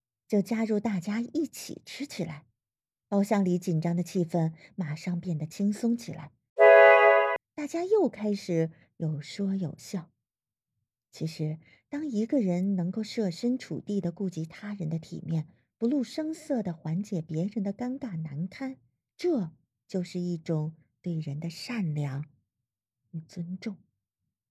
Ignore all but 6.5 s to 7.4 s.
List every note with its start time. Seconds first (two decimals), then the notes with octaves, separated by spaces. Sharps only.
6.57 G#4 B4 C#5 E5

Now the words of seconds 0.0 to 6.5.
就加入大家一起吃起来。包厢里紧张的气氛马上变得轻松起来，